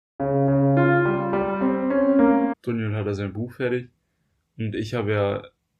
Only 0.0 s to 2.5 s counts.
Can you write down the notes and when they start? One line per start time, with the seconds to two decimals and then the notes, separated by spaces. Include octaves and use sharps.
0.20 C#3
0.48 C#3
0.77 F4
1.05 G3
1.33 G3
1.61 C4
1.90 C#4
2.19 A#3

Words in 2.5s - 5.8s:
Daniel hat da sein Buch fertig. Und ich habe ja,